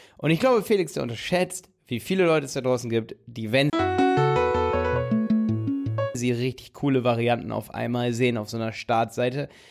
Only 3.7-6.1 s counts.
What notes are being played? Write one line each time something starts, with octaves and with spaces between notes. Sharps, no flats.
E4
F#2 F#4
C#4 F#4
C#3 A4
E2 B4
E2 A4
E2 C#5
B4
B2 C#5
A3
A3
A2
C#4
A2
C#5